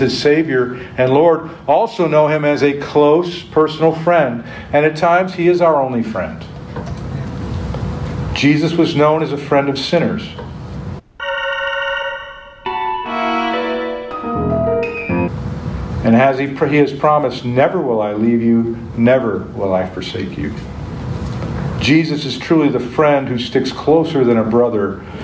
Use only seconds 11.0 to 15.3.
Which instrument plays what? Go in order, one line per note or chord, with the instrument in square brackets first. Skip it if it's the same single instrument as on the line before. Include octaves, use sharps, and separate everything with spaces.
[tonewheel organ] C#5 A#5 F6 F#6
[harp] F#4 [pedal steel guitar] A5 B5
[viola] A#3 E4 [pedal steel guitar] F#4 [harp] G#5
[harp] B4 [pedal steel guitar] D5
[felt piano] D#6
A#3
E1
E5
A#4
D#7
D7
F2